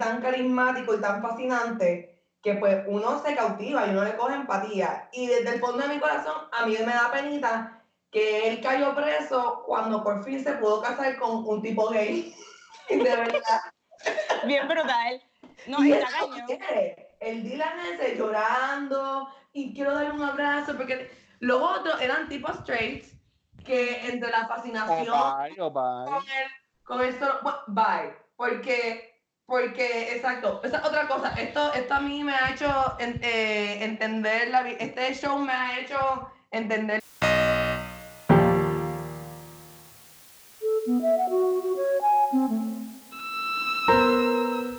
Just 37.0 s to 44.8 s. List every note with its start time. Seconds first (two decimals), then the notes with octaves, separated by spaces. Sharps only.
37.22 B1 D#5
38.29 D#2 A#2 F3 G4
40.62 A4
40.87 B3
41.02 E5
41.18 F#5
41.30 F#4
41.63 F#4
41.77 C#5
42.02 G#5
42.32 C4
42.49 A3
43.18 E6
43.88 B3 A#4 C5 A#5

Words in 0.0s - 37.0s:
tan carismático y tan fascinante que pues uno se cautiva y uno le coge empatía. Y desde el fondo de mi corazón, a mí me da penita que él cayó preso cuando por fin se pudo casar con un tipo gay. de verdad. Bien brutal. No, y cañón. quiere. El Dylan ese llorando y quiero darle un abrazo porque los otros eran tipos straight que entre la fascinación Oh, bye, oh, bye. con el, con bueno, bye, porque, porque, exacto, esa es otra cosa, esto, esto a mí me ha hecho eh, entender, la, este show me ha hecho entender